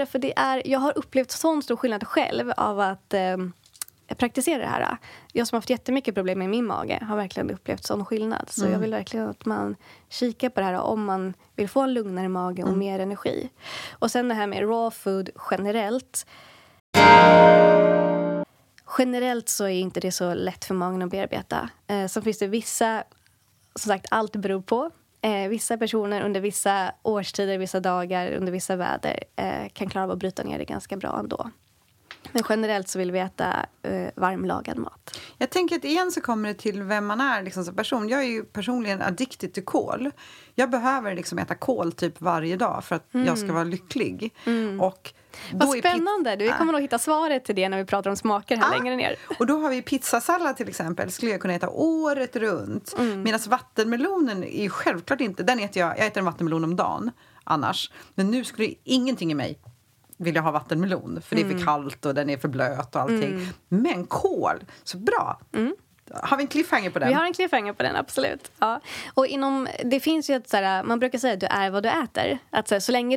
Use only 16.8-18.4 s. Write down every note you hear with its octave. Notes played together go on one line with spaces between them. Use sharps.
F3 G#3 A#3 D4 D#4